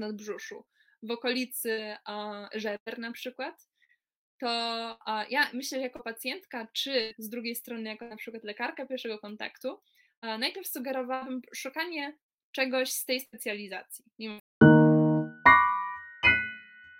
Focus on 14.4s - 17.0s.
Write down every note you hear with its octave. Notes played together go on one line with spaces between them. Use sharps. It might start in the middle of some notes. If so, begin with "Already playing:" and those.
D#3 A#3 F#6
B5 C#6 D6 F#6 A#6 C7
F#6 B6 C7 D#7 F#7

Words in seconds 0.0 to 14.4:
nadbrzuszu, w okolicy żeber na przykład, to ja myślę jako pacjentka, czy z drugiej strony jako na przykład lekarka pierwszego kontaktu, najpierw sugerowałabym szukanie czegoś z tej specjalizacji, mimo